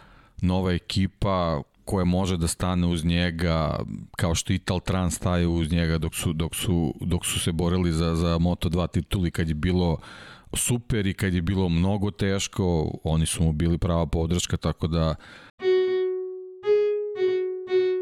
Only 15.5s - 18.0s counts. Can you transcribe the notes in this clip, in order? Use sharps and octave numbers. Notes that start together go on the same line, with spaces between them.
F#4
G#4
F#4
F#4